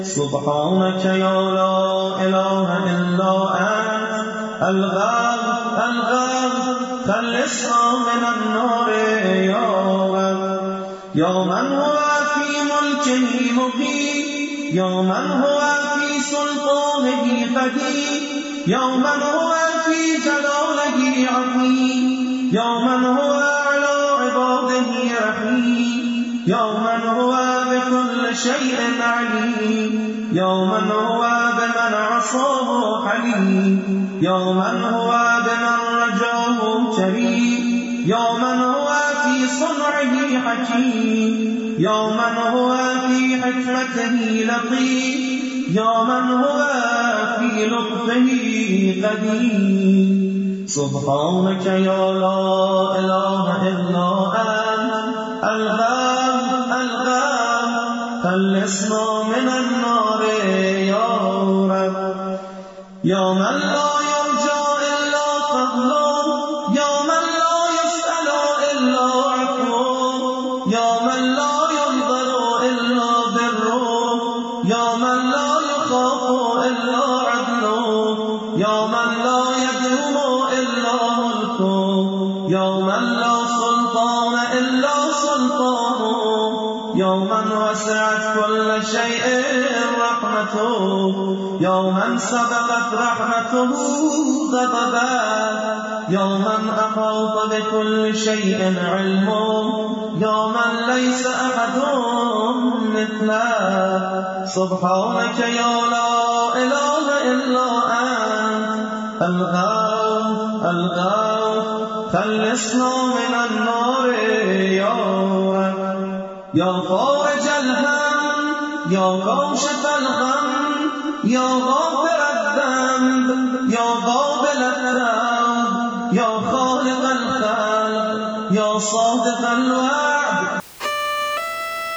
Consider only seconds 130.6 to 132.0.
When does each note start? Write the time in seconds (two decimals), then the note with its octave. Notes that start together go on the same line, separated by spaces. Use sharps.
130.80 D5
131.37 E5